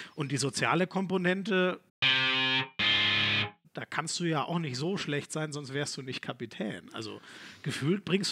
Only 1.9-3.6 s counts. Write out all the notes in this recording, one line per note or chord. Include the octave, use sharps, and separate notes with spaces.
C3
G#2 F4